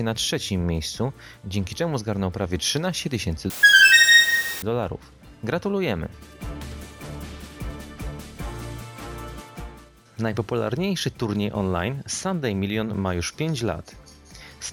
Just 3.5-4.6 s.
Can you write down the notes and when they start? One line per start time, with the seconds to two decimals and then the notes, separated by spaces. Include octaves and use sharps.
3.63 G#6
3.73 G6
3.82 E7
3.92 A#6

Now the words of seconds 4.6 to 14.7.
dolarów. Gratulujemy! Najpopularniejszy turniej online Sunday Million ma już 5 lat. Z